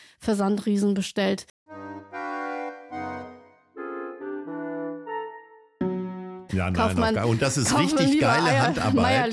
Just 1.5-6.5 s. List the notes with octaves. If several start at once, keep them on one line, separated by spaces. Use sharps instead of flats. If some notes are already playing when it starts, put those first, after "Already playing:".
G2 D#4
D4 F#4 B4 F5 G5
F#2 C#3 B3 D#4 F#5 C6
A#3 C4 C#4 F4 G#4 A4
C3 D4 G4
E3 D4
A4 A#5
F#3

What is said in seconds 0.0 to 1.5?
Versandriesen bestellt.